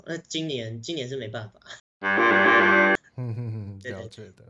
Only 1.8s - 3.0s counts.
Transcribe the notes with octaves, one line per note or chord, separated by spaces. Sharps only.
G2
A#2
G2
A#2
G2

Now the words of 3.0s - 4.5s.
嗯嗯嗯，了解的。